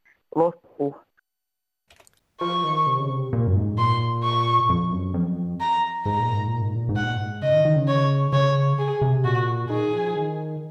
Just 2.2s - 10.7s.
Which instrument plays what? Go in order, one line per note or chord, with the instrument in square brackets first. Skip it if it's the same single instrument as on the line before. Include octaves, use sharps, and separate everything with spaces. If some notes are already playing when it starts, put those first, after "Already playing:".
[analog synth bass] F3 [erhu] C#6
[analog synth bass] D#3
C3
C#3
C3
A#2
F#2
G#2
[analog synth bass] A#2 [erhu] C6
[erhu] C#6
[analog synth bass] F2
F#2
F2
[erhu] A#5
[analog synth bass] G#2 [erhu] A#5
[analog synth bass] A#2
G#2
A#2
G#2
A#2
G#2
[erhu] F#5
[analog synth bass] A#2
G#2
[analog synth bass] C#3 [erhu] D#5
[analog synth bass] D#3
D#3
C#3
[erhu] C#5
[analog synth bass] C#3 [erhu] C#5
[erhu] G#4
[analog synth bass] C3
[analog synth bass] A#2 [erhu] F#4
[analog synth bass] D#3 [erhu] G#4
[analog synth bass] F3
D#3